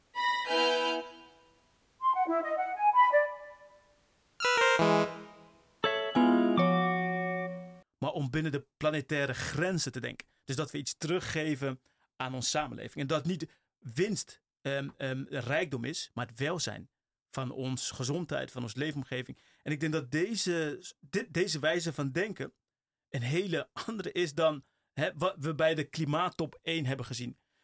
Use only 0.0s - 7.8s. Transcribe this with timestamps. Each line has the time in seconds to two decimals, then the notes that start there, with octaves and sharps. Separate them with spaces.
0.17 B5 A#6
0.49 B3 E4 B4 G#5 F6 G6
2.01 C6
2.16 F#5
2.27 E4
2.43 D#5
2.57 F#5
2.75 G#5
2.93 B5
3.12 D5
4.40 B4 E6 F6
4.57 A#4 C5
4.79 E3 G#3
5.84 A4 C#5 E5 F#7
6.15 G#3 B3 E4 F4 G#5
6.57 F3 F#4 C#5 D6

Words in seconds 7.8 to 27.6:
maar om binnen de planetaire grenzen te denken. Dus dat we iets teruggeven aan onze samenleving. En dat niet winst um, rijkdom is, maar het welzijn van ons gezondheid, van onze leefomgeving. En ik denk dat deze, dit, deze wijze van denken een hele andere is dan hè, wat we bij de klimaattop 1 hebben gezien.